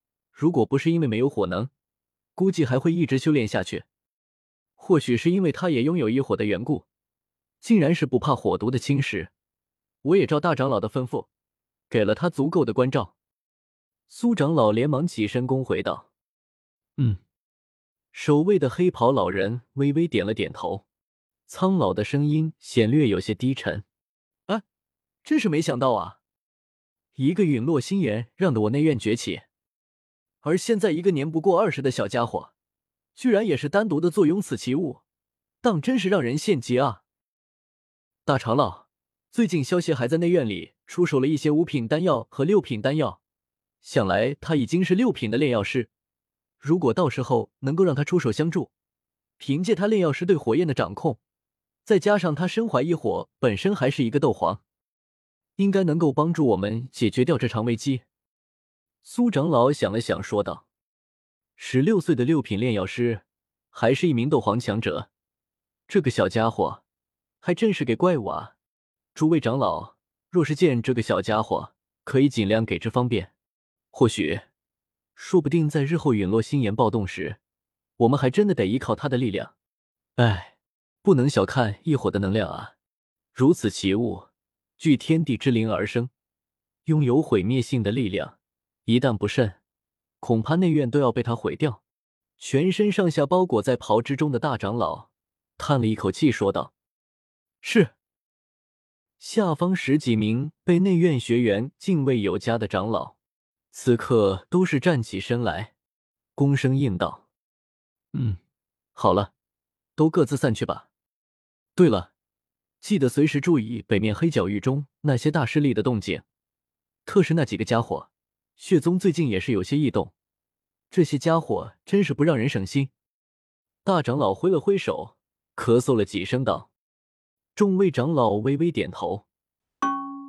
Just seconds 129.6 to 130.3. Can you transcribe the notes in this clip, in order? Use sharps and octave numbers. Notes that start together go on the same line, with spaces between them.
C#4 C#6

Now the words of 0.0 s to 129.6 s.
如果不是因为没有火能，估计还会一直修炼下去。或许是因为他也拥有一火的缘故，竟然是不怕火毒的侵蚀。我也照大长老的吩咐，给了他足够的关照。”苏长老连忙起身恭回道：“嗯。”守卫的黑袍老人微微点了点头，苍老的声音显略有些低沉：“啊，真是没想到啊！一个陨落心炎让得我内院崛起，而现在一个年不过二十的小家伙，居然也是单独的坐拥此奇物，当真是让人羡极啊！”大长老，最近萧协还在内院里出手了一些五品丹药和六品丹药，想来他已经是六品的炼药师。如果到时候能够让他出手相助，凭借他炼药师对火焰的掌控，再加上他身怀异火，本身还是一个斗皇，应该能够帮助我们解决掉这场危机。苏长老想了想，说道：“十六岁的六品炼药师，还是一名斗皇强者，这个小家伙还真是给怪物啊！诸位长老，若是见这个小家伙，可以尽量给之方便，或许……”说不定在日后陨落星岩暴动时，我们还真的得依靠他的力量。哎，不能小看异火的能量啊！如此奇物，据天地之灵而生，拥有毁灭性的力量。一旦不慎，恐怕内院都要被他毁掉。全身上下包裹在袍之中的大长老叹了一口气，说道：“是。”下方十几名被内院学员敬畏有加的长老。此刻都是站起身来，躬声应道：“嗯，好了，都各自散去吧。对了，记得随时注意北面黑角域中那些大势力的动静，特是那几个家伙。血宗最近也是有些异动，这些家伙真是不让人省心。”大长老挥了挥手，咳嗽了几声道：“众位长老微微点头，